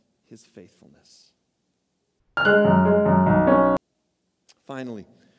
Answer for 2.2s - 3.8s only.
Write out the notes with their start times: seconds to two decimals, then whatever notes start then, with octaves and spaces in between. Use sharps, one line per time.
2.37 F6
2.45 G#3 F#6
2.65 F#2
2.85 G#3
3.06 F#2
3.26 B1
3.47 C#4